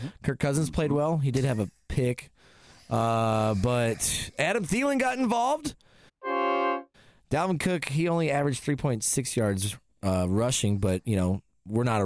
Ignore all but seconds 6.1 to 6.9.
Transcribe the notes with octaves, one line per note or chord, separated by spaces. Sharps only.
C#4 F4 G4 C5 C#5